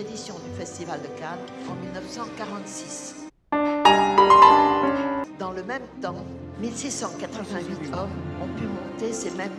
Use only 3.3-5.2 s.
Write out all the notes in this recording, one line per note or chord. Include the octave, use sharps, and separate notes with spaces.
D4
G3 G#5 A#5
G3 B5
C6
A5 B5
D4
C#4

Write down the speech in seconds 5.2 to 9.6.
Dans le même temps, 1688 hommes ont pu monter ces mêmes